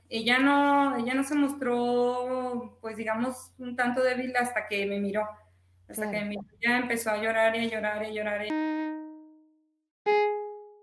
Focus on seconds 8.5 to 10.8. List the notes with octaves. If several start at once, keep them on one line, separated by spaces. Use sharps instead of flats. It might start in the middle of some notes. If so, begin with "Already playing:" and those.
Already playing: D#4
G#4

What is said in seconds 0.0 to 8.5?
Ella no, ella no se mostró, pues digamos, un tanto débil hasta que me miró. Hasta que me miró, ya empezó a llorar y a llorar y a llorar y